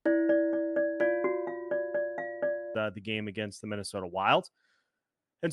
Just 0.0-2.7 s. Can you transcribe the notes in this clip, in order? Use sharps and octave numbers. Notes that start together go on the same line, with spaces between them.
E4 D5
D5
D5
D5
F4 D5
F#4
F5
D5
D5
F5
D5